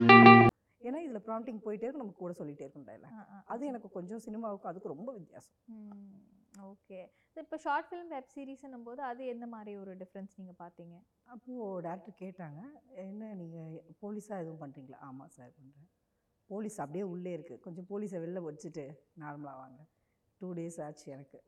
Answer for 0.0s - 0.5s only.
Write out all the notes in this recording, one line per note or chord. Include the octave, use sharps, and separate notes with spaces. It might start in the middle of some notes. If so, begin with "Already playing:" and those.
Already playing: A#2 A#3 F4
G4
G4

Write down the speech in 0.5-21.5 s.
ஏன்னா இதில் ப்ராம்ப்டிங் போயிட்டே இருக்கும். நம்ம கூட சொல்லிகிட்டே இருக்கும் டைலாக். அது எனக்கு கொஞ்சம் சினிமாவுக்கும் அதுக்கு ரொம்ப வித்தியாசம். ஓகே. இப்போ ஷார்ட் ஃபிலிம் வெப் சீரிஸ்ன்னும் போது அது எந்த மாதிரி ஒரு டிஃப்ரென்ஸ் நீங்கள் பார்த்தீங்க? அப்போது டேரக்டர் கேட்டாங்க என்ன நீங்கள் போலீஸாக எதுவும் பண்ணுறீங்களா ஆமாம் சார் பண்ணுறேன் போலீஸ் அப்படியே உள்ளே இருக்குது கொஞ்சம் போலீஸை வெளில வச்சுட்டு நார்மலாக வாங்க. டூ டேஸ் ஆச்சு எனக்கு.